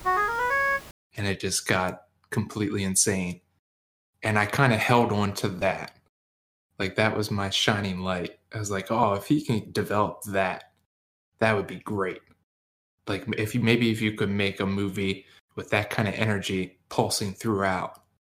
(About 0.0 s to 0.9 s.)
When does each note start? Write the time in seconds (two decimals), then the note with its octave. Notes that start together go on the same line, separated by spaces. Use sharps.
0.05 F#4
0.16 G#4
0.28 A#4
0.38 B4
0.50 C#5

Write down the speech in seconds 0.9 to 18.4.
and it just got completely insane. And I kind of held on to that like that was my shining light. I was like, oh, if he can develop that, that would be great. Like if you maybe if you could make a movie with that kind of energy pulsing throughout,